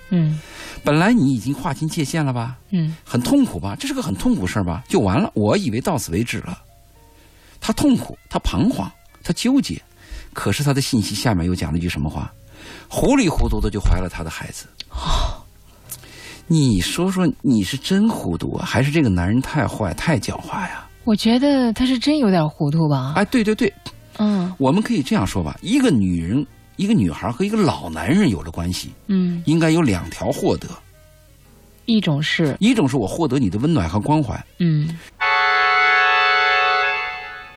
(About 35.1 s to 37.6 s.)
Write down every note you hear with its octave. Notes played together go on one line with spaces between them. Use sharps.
G#4 A4 B4 C#5 F#5 A5